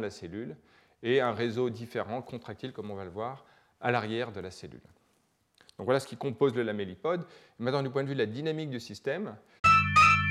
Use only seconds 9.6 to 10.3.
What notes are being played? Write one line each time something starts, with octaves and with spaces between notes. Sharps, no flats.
F#2 D3 G3 E6
D#6
E6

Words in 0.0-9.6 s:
la cellule et un réseau différent, contractile, comme on va le voir, à l'arrière de la cellule. Donc voilà ce qui compose le lamellipode. maintenant, du point de vue de la dynamique du système,